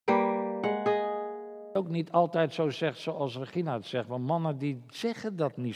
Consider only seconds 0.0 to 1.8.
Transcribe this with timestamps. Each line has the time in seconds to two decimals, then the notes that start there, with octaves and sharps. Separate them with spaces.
0.08 G3 A#3 B4 G5
0.63 G#3 F#5
0.86 G#4 D#5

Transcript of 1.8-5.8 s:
ook niet altijd zo zeg zoals Regina het zegt. Want mannen die zeggen dat niet